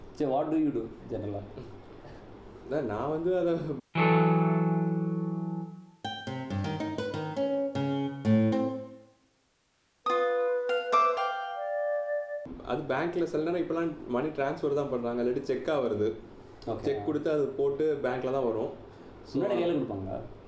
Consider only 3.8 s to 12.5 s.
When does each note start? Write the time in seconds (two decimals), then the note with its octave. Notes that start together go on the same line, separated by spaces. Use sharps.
3.95 E3 F#3 A4
6.04 G5
6.27 C3
6.50 G2
6.64 D#3
6.80 D#4
6.98 B4
7.14 D#3
7.36 C#4
7.75 C#3
8.25 A2
8.52 C4
10.06 F4 B4 D#6
10.69 F5
10.92 C5 E5 D6
11.17 F5 G5 D6
11.56 D5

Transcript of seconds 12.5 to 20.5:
அது பேங்க்ல சில நேரம் இப்போலாம் மணி ட்ரான்ஸ்ஃபர் தான் பண்ணுறாங்க இல்லாட்டி செக்காக வருது. செக் கொடுத்து அது போட்டு பேங்க்ல தான் வரும். முன்னாடி கையில் கொடுப்பாங்க